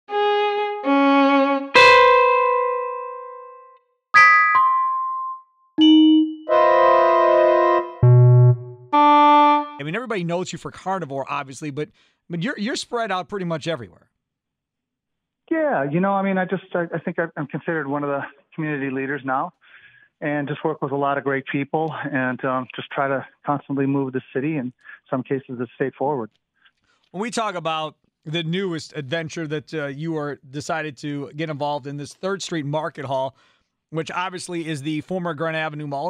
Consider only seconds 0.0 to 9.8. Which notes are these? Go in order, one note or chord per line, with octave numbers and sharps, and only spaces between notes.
G#4
C#4
B4 C5
D#6 G#6 B6 D7
C6
D#4 F#7
F4 B4 C5 D#5 E5
B2
D4